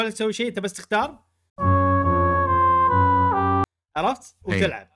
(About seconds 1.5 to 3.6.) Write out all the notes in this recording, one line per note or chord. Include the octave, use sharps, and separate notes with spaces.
F#2 C#5
F2 C#5
F2 C5
F#2 B4
F#2 G4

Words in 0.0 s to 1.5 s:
ولا تسوي شيء أنت بس تختار